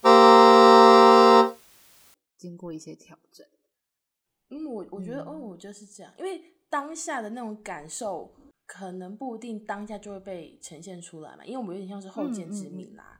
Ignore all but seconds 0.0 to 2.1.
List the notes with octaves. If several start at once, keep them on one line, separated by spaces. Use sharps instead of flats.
A#3 G4 C5 A#5 D6 E6